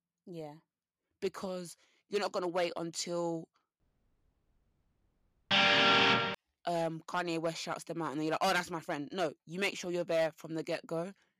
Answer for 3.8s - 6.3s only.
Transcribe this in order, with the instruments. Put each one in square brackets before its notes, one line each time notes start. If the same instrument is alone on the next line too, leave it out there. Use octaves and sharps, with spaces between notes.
[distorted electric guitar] G3 A#3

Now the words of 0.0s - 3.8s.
yeah, because you're not gonna wait until